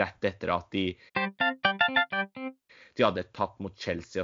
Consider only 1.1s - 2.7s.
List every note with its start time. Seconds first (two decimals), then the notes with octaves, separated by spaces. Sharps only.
1.16 G3 G4 C5
1.40 C4 F5 A5
1.65 G3 D5 G5
1.81 F5 A5
1.88 C4
1.96 F5 A5
2.12 G3 D5 G5
2.36 C4